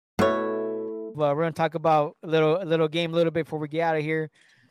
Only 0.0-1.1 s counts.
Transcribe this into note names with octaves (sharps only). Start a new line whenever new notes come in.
B2 A3 E4 C#5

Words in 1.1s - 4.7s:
Uh, we're gonna talk about a little, a little game, a little bit before we get out of here.